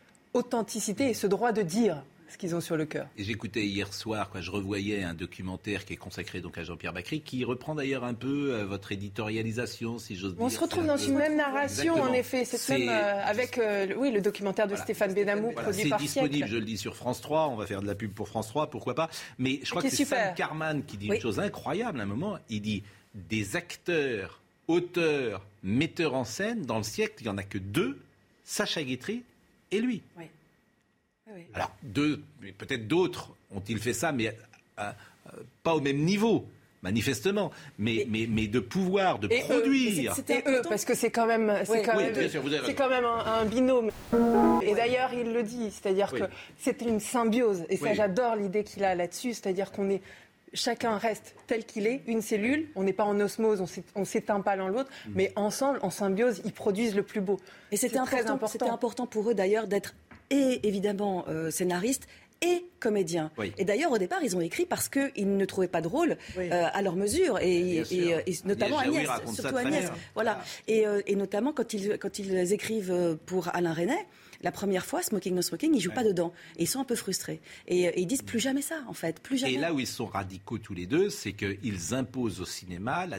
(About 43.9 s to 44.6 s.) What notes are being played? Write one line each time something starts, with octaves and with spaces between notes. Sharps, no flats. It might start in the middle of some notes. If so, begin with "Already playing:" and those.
A#3 A#4
G#4
E4